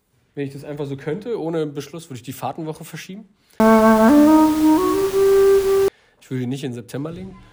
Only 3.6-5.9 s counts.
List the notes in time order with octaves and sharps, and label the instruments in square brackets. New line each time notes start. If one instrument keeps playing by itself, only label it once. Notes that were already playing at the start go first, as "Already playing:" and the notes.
Already playing: [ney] A3
D4
D#4
D#4
F#4
G4
G4
G4